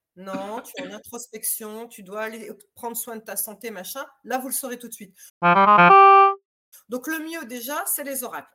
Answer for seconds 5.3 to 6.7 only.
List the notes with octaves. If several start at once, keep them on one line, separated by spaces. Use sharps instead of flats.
F3
G3
G#3
F3
G4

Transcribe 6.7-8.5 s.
Donc, le mieux déjà, c'est les oracles.